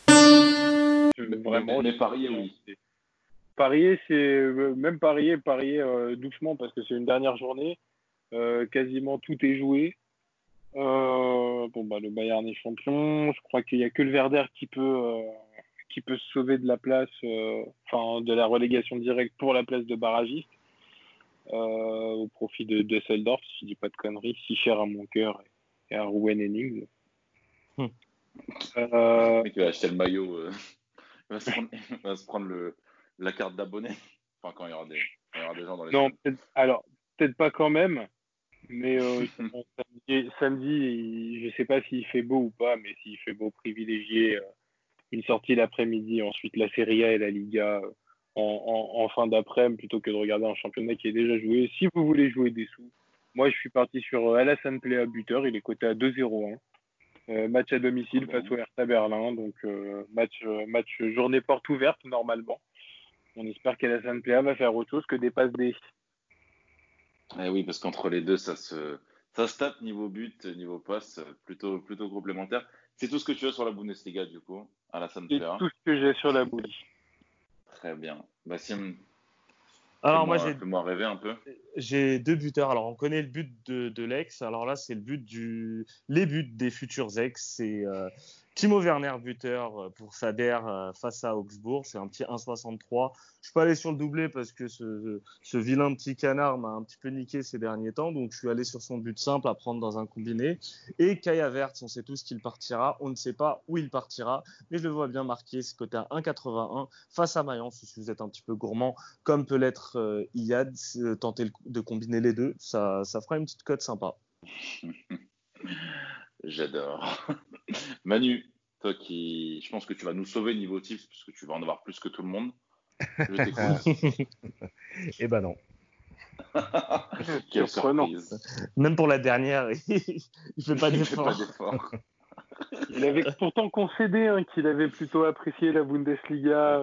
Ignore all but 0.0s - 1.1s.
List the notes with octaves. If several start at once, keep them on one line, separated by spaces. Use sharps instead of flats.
D4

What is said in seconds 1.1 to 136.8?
Vraiment. Mais parier, oui. Parier, c'est euh, même parier, parier euh, doucement parce que c'est une dernière journée. Euh, quasiment tout est joué. Euh, bon bah le Bayern est champion. Je crois qu'il y a que le Werder qui peut euh, qui peut se sauver de la place, euh, enfin de la relégation directe pour la place de barragiste euh, au profit de Düsseldorf, si je dis pas de conneries, si cher à mon cœur et à Rouen Henning. Hmm. Euh, Le mec, il va acheter le maillot. euh, il, va se prendre, il va se prendre le, la carte d'abonné. Enfin, quand il y aura des, quand il y aura des gens dans les Non, alors peut-être pas quand même, mais euh, samedi, je sais pas s'il fait beau ou pas, mais s'il fait beau, privilégier euh, une sortie l'après-midi, ensuite la Serie A et la Liga euh, en, en, en fin d'après-midi plutôt que de regarder un championnat qui est déjà joué. Si vous voulez jouer des sous, moi je suis parti sur Alassane Plea buteur, il est coté à 2-0-1. Euh, match à domicile face au Hertha Berlin, donc match, match journée porte ouverte normalement. On espère qu'Alassane Plea va faire autre chose que des passes D. Eh oui, parce qu'entre les deux, ça se, ça se tape niveau but, niveau passe, plutôt, plutôt complémentaire. C'est tout ce que tu as sur la Bundesliga, du coup, Alassane C'est Plea. tout ce que j'ai sur la boulie. Très bien. Bassim, Alors, moi, j'ai rêver un peu. J'ai deux buteurs. Alors, on connaît le but de, de l'ex. Alors là, c'est le but du, les buts des futurs ex. C'est euh, Timo Werner buteur euh, pour Sader euh, face à Augsbourg. C'est un petit 1,63. Je suis pas allé sur le doublé parce que ce, vilain petit canard m'a un petit peu niqué ces derniers temps. Donc, je suis allé sur son but simple à prendre dans un combiné. Et Kaya Vert, on sait tous qu'il partira. On ne sait pas où il partira, mais je le vois bien marqué. C'est côté à 1,81 face à Mayence. Si vous êtes un petit peu gourmand, comme peut l'être euh, Iyad, euh, tenter de combiner les deux, ça, ça fera une petite cote sympa. J'adore. Manu, toi qui, je pense que tu vas nous sauver niveau tips, parce que tu vas en avoir plus que tout le monde. Je t'écoute. Eh ben non. Quelle Surprenant. surprise. Même pour la dernière, il fait pas Il fait pas d'effort. Il avait pourtant concédé hein, qu'il avait plutôt apprécié la Bundesliga.